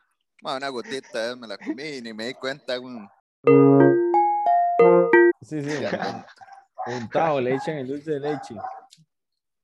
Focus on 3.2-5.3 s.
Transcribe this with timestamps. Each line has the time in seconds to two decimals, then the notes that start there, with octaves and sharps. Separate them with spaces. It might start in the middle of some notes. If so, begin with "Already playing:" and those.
3.47 C#3 A#4
3.80 F4
4.14 G#5
4.46 F5
4.79 F3 A#4
5.13 F4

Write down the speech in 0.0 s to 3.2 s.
Ma, una gotita, eh, me la comí y ni me di cuenta, weón.